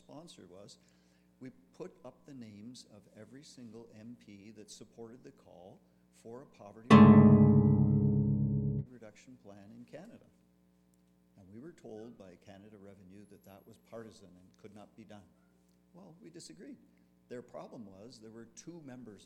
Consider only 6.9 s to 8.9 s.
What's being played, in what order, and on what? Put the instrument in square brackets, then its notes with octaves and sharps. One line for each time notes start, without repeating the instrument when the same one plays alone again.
[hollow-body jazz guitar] C#2 G#2 D3 G#3 A3